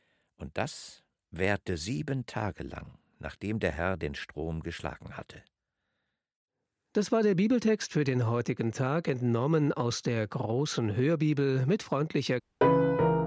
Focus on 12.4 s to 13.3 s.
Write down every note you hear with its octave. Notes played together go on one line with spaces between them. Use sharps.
C#2 C#3 E3 B4
C#2 C#3 E3 A#4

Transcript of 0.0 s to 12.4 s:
Und das währte sieben Tage lang, nachdem der Herr den Strom geschlagen hatte. Das war der Bibeltext für den heutigen Tag, entnommen aus der großen Hörbibel mit freundlicher